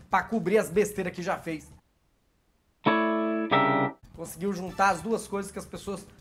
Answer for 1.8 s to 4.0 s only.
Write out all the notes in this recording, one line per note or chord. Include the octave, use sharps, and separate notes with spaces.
A3 E4 C#5 D5
C2 C#3 D4 G4 A#4 E5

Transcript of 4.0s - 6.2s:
Conseguiu juntar as duas coisas que as pessoas